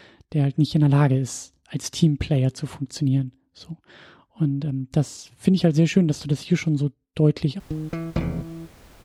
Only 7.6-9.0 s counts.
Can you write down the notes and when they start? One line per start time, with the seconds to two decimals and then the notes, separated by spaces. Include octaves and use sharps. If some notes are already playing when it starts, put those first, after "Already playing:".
7.70 D#3
7.93 E3
8.16 F1 E2 C#3 E3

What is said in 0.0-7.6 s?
der halt nicht in der Lage ist, als Teamplayer zu funktionieren. So. Und ähm, das finde ich halt sehr schön, dass du das hier schon so deutlich